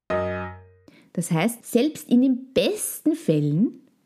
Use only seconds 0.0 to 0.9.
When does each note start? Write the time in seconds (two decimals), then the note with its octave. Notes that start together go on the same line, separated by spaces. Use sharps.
0.10 F#2 D#5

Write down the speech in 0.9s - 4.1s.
Das heißt, selbst in den besten Fällen,